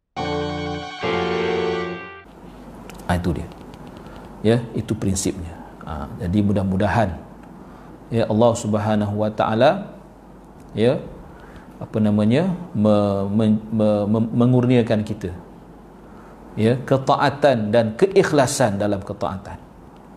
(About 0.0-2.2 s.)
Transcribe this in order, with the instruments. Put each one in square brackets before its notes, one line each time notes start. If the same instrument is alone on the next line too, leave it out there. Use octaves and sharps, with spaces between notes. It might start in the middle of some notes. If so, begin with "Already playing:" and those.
[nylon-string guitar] F2 D3 [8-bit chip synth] F#5 G5 C#6
[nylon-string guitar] F#2 F3 [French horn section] A#3 F#4 A4 [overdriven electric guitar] G4 F5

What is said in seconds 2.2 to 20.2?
Ha, itu dia. Ya itu prinsipnya ha, jadi mudah-mudahan ya Allah Subhanahu Wa Taala ya apa namanya me, me, me, me, mengurniakan kita ya ketaatan dan keikhlasan dalam ketaatan.